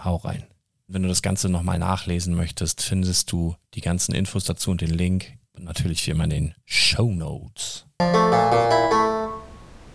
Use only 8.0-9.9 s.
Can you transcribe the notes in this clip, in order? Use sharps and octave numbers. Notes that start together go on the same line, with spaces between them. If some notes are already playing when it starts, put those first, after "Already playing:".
Already playing: F3 D5
A3
A#2
A#2
E4
A3